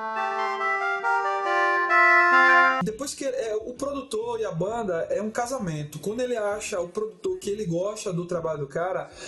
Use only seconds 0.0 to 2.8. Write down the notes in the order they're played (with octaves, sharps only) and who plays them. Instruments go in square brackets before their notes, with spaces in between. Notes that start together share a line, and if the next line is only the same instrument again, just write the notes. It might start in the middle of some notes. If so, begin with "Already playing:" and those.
Already playing: [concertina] A3
G4 A5
C6
G4 E5
F5
G4 A#4
D5
F4 D5
F4 E5
C4 F5
G5
F5